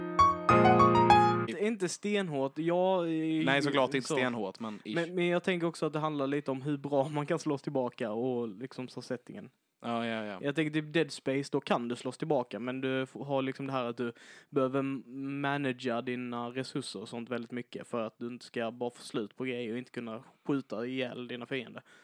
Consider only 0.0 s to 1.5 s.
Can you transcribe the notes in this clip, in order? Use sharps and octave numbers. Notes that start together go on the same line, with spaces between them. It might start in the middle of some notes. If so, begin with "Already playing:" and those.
Already playing: F3 D#4
C#6
A#2 F3 G#3 D#6
F#5
C#6
A#5
G#5